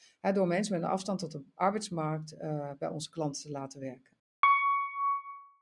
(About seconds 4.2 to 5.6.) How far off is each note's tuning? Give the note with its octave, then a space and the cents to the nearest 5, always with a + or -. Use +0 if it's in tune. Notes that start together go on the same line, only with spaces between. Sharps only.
C#6 +15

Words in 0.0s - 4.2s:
door mensen met een afstand tot de arbeidsmarkt uh, bij onze klanten te laten werken.